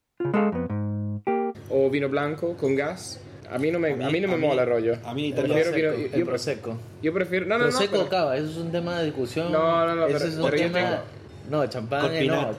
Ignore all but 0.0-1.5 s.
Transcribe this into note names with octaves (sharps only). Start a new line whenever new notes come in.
C#3 F4
G#3 A4 F5
F2 B3
G#2
A#3 G4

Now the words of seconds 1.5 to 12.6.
o vino blanco con gas. A mí no me, a mí, no me a mí- mola el rollo. a mí El Italia- prefiero el yo, prosecco. yo prefiero, no, no, no, prosecco pero- cava, eso es un tema de discusión. No, no, no, pero- es un tema. No, champán es, no, Corpinat.